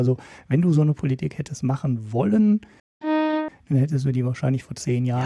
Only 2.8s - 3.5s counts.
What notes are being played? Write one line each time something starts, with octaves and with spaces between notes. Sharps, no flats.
D#4